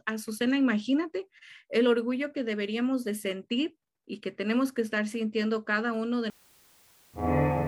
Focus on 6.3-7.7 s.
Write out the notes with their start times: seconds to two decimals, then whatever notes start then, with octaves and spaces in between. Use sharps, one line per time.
7.17 E2 G#2 D3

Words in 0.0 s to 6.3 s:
Azucena, imagínate el orgullo que deberíamos de sentir y que tenemos que estar sintiendo cada uno de